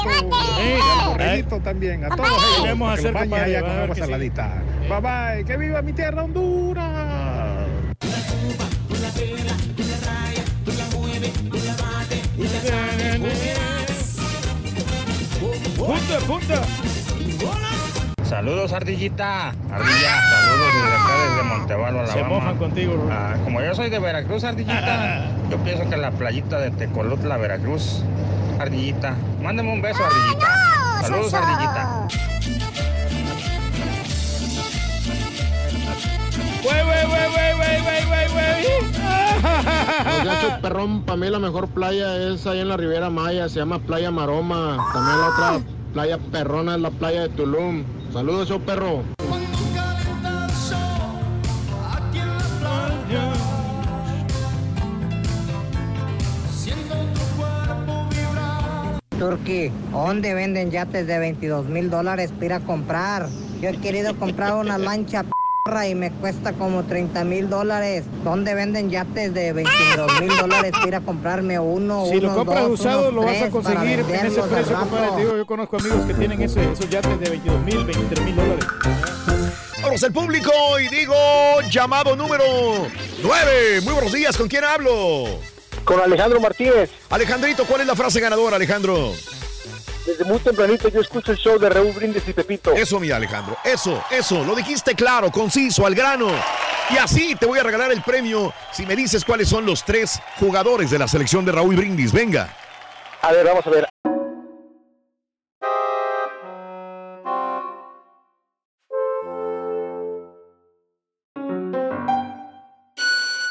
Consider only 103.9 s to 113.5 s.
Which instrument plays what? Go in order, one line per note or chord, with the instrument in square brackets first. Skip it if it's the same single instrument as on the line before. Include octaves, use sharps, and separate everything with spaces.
[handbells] B3 D#4 E4 C#5
[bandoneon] G4 G#4 C5 D#5 E5 G5
F#3
G3 C4 F4 F#4
[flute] A4 [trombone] C5
[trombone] F2
[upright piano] C#4
F#3
C4
G1
G5
[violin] F#6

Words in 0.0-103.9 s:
¡Llévate! Y al borreguito también. A todos ellos. Que hacer, compadre, allá a con agua que sí. saladita. Bye bye. Que viva mi tierra Honduras. Punta, punta. Saludos, Ardillita. Ardilla, saludos desde acá, desde Montevalo, Se Alabama. mojan contigo. Ah, como yo soy de Veracruz, Ardillita, yo pienso que la playita de Tecolutla, Veracruz. Ardillita, mándame un beso, Ardillita. Saludos, Ardillita. Güey, güey, güey, güey, güey, güey, güey. Muchachos, perrón, para mí la mejor playa es ahí en la Riviera Maya, se llama Playa Maroma. También la otra playa perrona es la playa de Tulum. Saludos, show perro. Turki, ¿dónde venden yates de 22 mil dólares para ir a comprar? Yo he querido comprar una lancha y me cuesta como 30 mil dólares. ¿Dónde venden yates de 22 mil dólares para ir a comprarme uno, Si lo uno, compras dos, usado, unos lo vas a conseguir en ese precio, compadre. Te digo, yo conozco amigos que tienen ese- esos yates de 22 mil, 23 mil dólares. Vamos al público y digo llamado número 9. Muy buenos días, ¿con quién hablo? Con Alejandro Martínez. Alejandrito, ¿cuál es la frase ganadora, Alejandro? Desde muy tempranito yo escucho el show de Raúl Brindis y Pepito. Eso, mi Alejandro, eso, eso, lo dijiste claro, conciso, al grano. Y así te voy a regalar el premio si me dices cuáles son los tres jugadores de la selección de Raúl Brindis. Venga. A ver, vamos a ver.